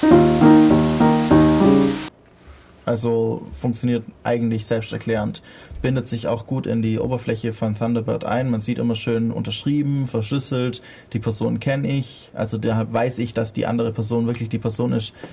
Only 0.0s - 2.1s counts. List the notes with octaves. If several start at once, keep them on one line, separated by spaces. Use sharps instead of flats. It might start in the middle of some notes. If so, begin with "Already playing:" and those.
D#4
D#2 F4
D#3 A#3 D#4
D#2
D#3 A#3 D#4
D#2 D#4
C#3 G3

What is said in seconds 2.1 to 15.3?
Also funktioniert eigentlich selbsterklärend. Bindet sich auch gut in die Oberfläche von Thunderbird ein. Man sieht immer schön unterschrieben, verschlüsselt. Die Person kenne ich. Also da weiß ich, dass die andere Person wirklich die Person ist,